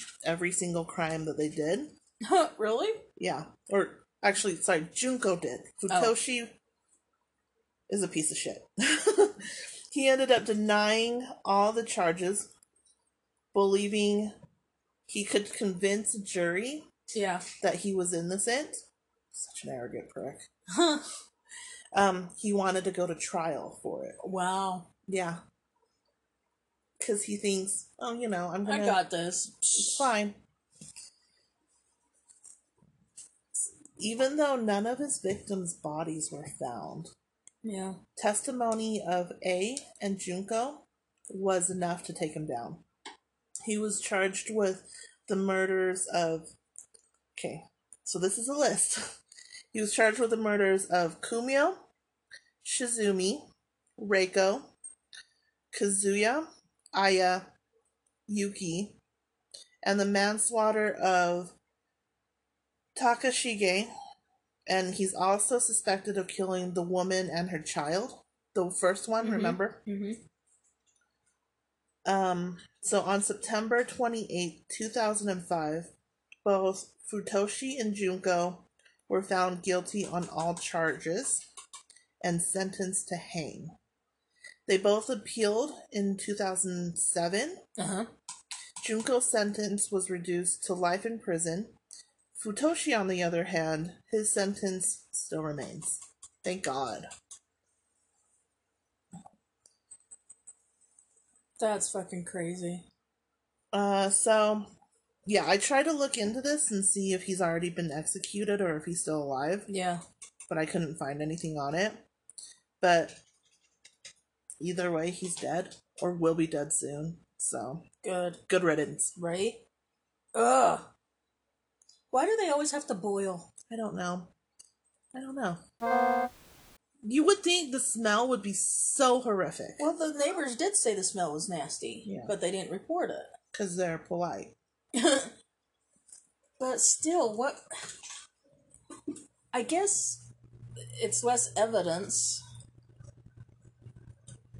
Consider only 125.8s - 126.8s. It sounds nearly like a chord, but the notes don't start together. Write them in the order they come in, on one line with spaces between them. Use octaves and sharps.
A#3 C5 B3